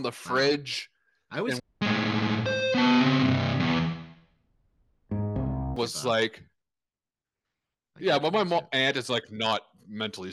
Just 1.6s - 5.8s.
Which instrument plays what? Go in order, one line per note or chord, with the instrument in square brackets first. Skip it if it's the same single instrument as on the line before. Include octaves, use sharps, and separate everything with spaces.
[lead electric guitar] A2 G#3
C5
B3 A5
C#3 C4
G2 C3
E2
[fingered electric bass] G#2
C2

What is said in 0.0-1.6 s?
the fridge I and